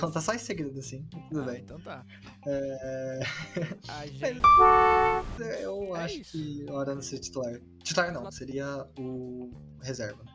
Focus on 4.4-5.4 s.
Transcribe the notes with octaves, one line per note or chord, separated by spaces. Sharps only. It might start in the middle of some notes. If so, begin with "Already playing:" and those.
D6
F#4 A4